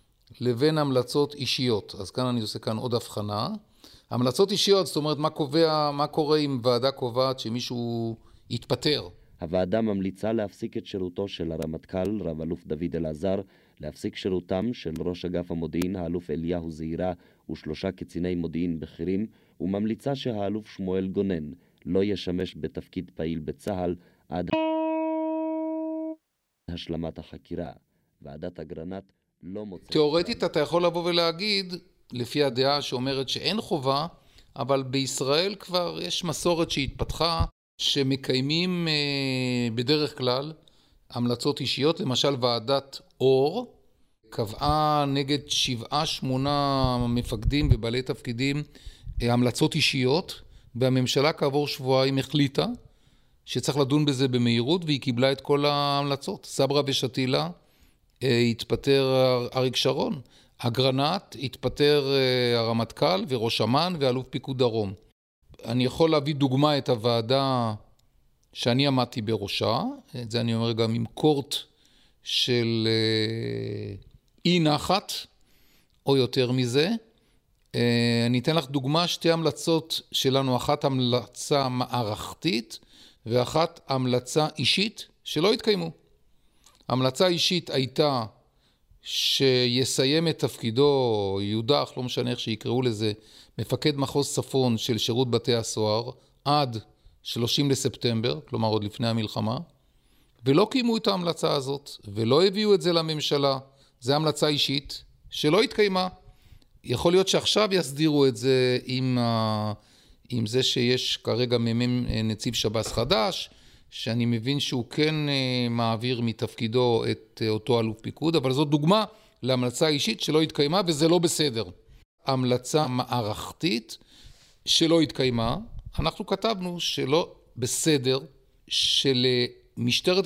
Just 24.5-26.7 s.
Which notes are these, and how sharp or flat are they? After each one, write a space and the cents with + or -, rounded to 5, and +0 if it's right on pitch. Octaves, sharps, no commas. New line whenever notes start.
D#4 +40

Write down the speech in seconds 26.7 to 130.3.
השלמת החקירה. ועדת אגרנט לא מוצאת... תאורטית אתה יכול לבוא ולהגיד, לפי הדעה שאומרת שאין חובה, אבל בישראל כבר יש מסורת שהתפתחה, שמקיימים אה, בדרך כלל המלצות אישיות, למשל ועדת אור, קבעה נגד שבעה שמונה מפקדים ובעלי תפקידים אה, המלצות אישיות, והממשלה כעבור שבועיים החליטה שצריך לדון בזה במהירות, והיא קיבלה את כל ההמלצות. סברה ושתילה אה, התפטר אריק שרון, אגרנט התפטר אה, הרמטכ"ל וראש אמ"ן ואלוף פיקוד דרום. אני יכול להביא דוגמה את הוועדה שאני עמדתי בראשה, את זה אני אומר גם עם קורט של אה, אי נחת, או יותר מזה. אני אתן לך דוגמה, שתי המלצות שלנו, אחת המלצה מערכתית ואחת המלצה אישית שלא התקיימו. המלצה אישית הייתה שיסיים את תפקידו, יודח, לא משנה איך שיקראו לזה, מפקד מחוז צפון של שירות בתי הסוהר עד 30 לספטמבר, כלומר עוד לפני המלחמה, ולא קיימו את ההמלצה הזאת, ולא הביאו את זה לממשלה. זו המלצה אישית שלא התקיימה. יכול להיות שעכשיו יסדירו את זה עם, ה... עם זה שיש כרגע מ"מ נציב שב"ס חדש, שאני מבין שהוא כן אה, מעביר מתפקידו את אה, אותו אלוף פיקוד, אבל זו דוגמה להמלצה אישית שלא התקיימה וזה לא בסדר. המלצה מערכתית שלא התקיימה, אנחנו כתבנו שלא בסדר שלמשטרת